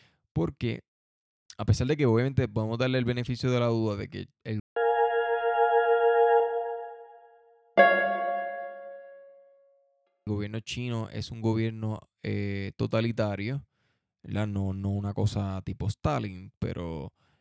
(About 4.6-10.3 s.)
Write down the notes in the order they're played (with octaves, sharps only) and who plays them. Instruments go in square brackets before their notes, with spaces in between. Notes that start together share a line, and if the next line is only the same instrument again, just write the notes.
[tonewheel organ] A#4 F5 G#5
[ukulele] C#5 F5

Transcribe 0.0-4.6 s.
Porque, a pesar de que obviamente podemos darle el beneficio de la duda de que el